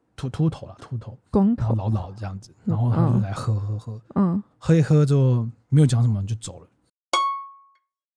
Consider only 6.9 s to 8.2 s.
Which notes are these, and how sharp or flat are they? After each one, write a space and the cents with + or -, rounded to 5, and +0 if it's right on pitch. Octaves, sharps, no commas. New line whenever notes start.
C#6 -10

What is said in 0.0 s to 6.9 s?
秃秃头了，秃头，光头，老老这样子，然后他就来喝喝喝，嗯，喝一喝之后没有讲什么就走了，